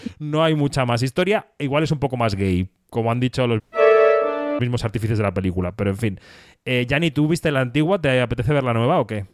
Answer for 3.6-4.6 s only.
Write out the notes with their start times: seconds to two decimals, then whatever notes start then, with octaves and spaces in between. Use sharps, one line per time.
3.75 A4 A#4 C#5 D5 E5
4.22 D4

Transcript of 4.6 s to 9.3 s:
mismos artífices de la película, pero en fin. Eh, ¿tú viste la antigua? ¿Te apetece ver la nueva o qué?